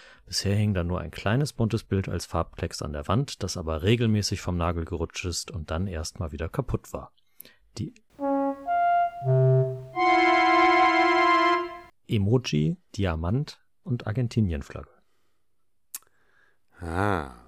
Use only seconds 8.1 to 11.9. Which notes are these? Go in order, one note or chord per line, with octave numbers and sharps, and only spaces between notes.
C#4
F5
C3
E4 F4 F#5 C6